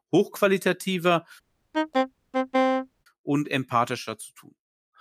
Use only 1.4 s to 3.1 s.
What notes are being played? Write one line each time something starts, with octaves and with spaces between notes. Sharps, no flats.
D#4
C4
C4
C4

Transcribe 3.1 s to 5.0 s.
und empathischer zu tun.